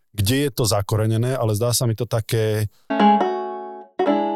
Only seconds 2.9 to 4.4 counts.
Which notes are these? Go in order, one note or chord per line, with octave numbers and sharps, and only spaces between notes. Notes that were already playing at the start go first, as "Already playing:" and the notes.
Already playing: A3 C#4
G#3 G#4
F#4
F#4
G#3 D4 E4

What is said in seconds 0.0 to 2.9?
kde je to zakorenené, ale zdá sa mi to také...